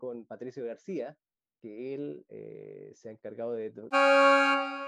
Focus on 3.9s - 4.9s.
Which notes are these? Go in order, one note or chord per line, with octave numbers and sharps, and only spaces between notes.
C#4 C#5 G5 D#6 F6